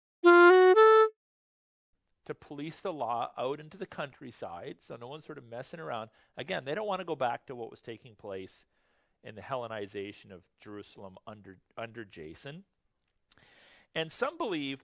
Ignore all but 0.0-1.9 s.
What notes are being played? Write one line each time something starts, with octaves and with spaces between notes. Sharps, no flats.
F4
F#4
A4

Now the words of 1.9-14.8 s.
to police the law out into the countryside so no one's sort of messing around. Again, they don't want to go back to what was taking place in the Hellenization of Jerusalem under, under Jason. And some believe